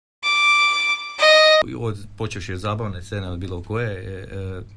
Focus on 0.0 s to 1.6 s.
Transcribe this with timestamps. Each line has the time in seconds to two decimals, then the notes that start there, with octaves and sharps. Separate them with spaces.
0.23 D6
1.19 D#5